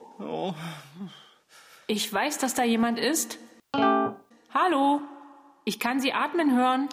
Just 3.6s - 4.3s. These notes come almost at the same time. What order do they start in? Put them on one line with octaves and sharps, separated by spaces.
C#4 A3 G4